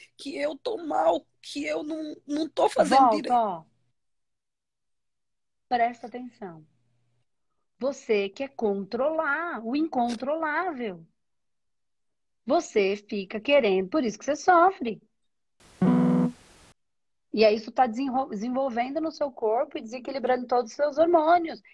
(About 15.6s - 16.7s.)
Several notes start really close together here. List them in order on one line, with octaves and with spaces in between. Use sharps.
F#3 E3 B3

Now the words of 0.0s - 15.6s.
que eu tô mal, que eu não, não tô fazendo Volta, direito. ó. Presta atenção. Você quer controlar o incontrolável. Você fica querendo, por isso que você sofre.